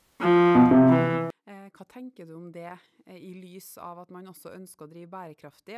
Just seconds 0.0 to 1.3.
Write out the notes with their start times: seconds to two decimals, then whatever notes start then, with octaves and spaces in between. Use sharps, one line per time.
0.21 F3
0.55 B2
0.71 C3
0.89 E3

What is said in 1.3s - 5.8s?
Eh, hva tenker du om det eh, i lys av at man også ønsker å drive bærekraftig?